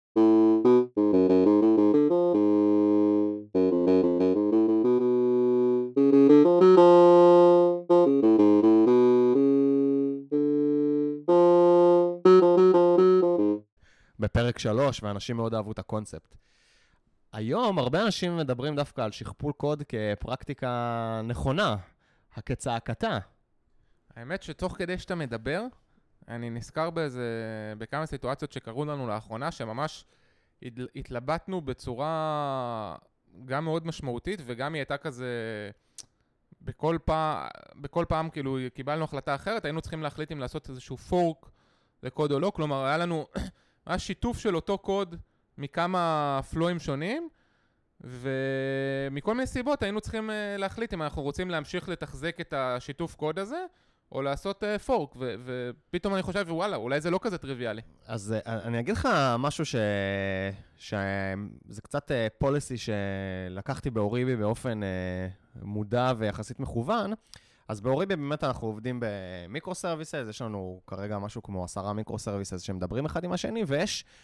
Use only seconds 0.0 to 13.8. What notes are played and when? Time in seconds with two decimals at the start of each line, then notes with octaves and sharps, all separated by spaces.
0.16 A2
0.64 B2
0.96 G#2
1.13 F#2
1.29 F#2
1.46 G#2
1.61 A2
1.77 G#2
1.93 D3
2.10 F3
2.34 G#2
3.54 F#2
3.71 F2
3.87 F#2
4.03 F2
4.19 F#2
4.34 G#2
4.51 A2
4.68 A2
4.84 B2
5.00 B2
5.97 C#3
6.12 C#3
6.29 D3
6.45 F3
6.61 F#3
6.77 F3
7.90 F3
8.06 C#3
8.22 A2
8.38 G#2
8.62 A2
8.86 B2
9.35 C#3
10.32 D3
11.28 F3
12.25 F#3
12.41 F3
12.57 F#3
12.74 F3
12.98 F#3
13.22 F3
13.38 G#2